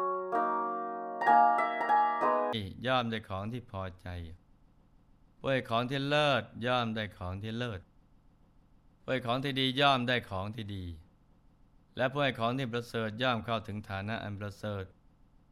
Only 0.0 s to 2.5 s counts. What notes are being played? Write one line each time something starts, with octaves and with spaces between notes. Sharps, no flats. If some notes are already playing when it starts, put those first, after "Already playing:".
Already playing: F#3 C#4 A#5
A#3 D#4
A#5
A#3 D#4 G#5
E5
A#5
G#5
G#3 B3 D#4 D#5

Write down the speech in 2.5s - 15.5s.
ย่อมได้ของที่พอใจผู้ให้ของที่เลิศย่อมได้ของที่เลิศผู้ให้ของที่ดีย่อมได้ของที่ดีและผู้ให้ของที่ประเสริฐย่อมเข้าถึงฐานะอันประเสริฐ